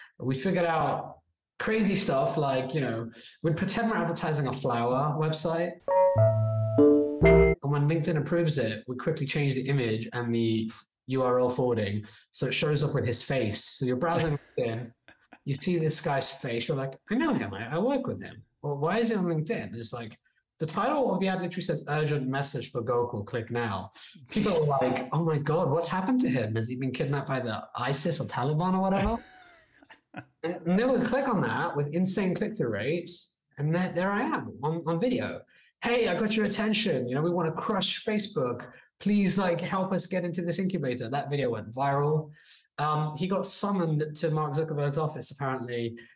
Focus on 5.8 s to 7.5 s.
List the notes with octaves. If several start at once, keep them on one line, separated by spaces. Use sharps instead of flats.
C#5 A#5
A2 E5
D4 A4
B1 E3 G4 A#4 E5 C7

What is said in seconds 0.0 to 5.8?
We figured out crazy stuff like, you know, we'd pretend we're advertising a flower website.